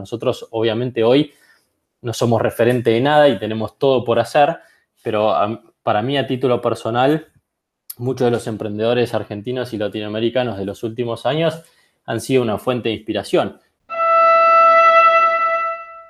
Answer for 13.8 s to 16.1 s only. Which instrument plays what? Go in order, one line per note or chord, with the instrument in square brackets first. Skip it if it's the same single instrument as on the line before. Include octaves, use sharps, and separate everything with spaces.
[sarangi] E5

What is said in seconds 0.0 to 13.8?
Nosotros obviamente hoy no somos referente de nada y tenemos todo por hacer, pero para mí a título personal, muchos de los emprendedores argentinos y latinoamericanos de los últimos años han sido una fuente de inspiración.